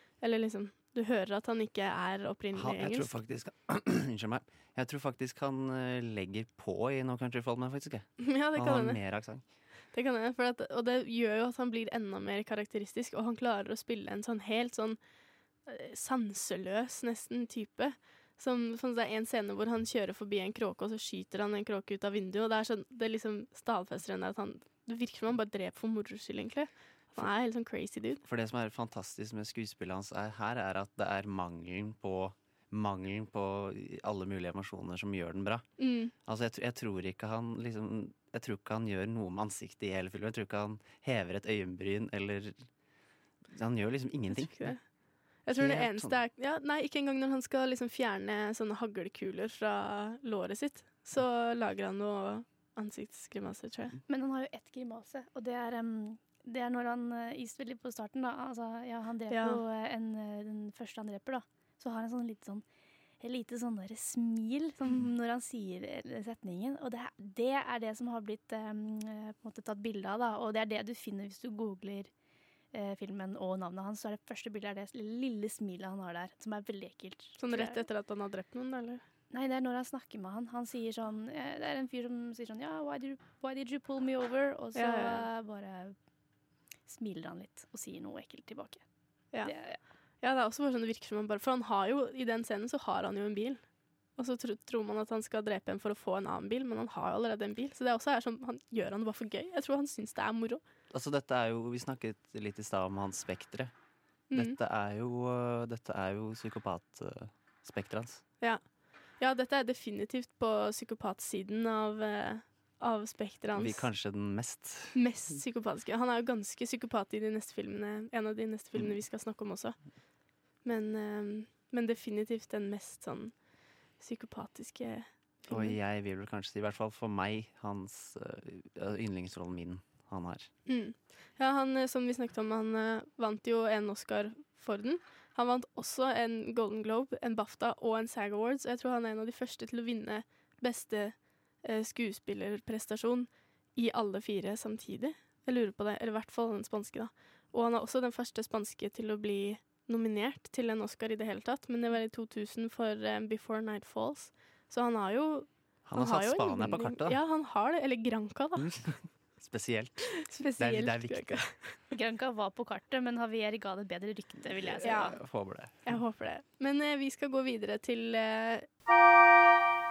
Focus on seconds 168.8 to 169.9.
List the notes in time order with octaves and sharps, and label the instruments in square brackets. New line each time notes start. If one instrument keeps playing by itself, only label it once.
[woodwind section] F4 G5 A#5 D6